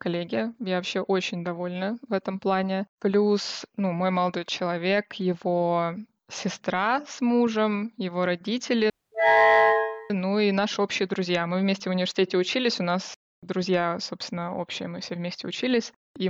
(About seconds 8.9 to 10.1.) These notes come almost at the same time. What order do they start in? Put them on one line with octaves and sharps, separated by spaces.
A4 E5 G#5 A#5 C6